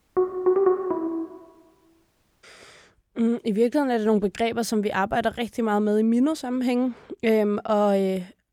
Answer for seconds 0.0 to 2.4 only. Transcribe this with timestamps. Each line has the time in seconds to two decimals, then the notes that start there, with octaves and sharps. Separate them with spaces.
0.17 F#4
0.46 F#4
0.56 G4
0.66 F#4
0.90 E4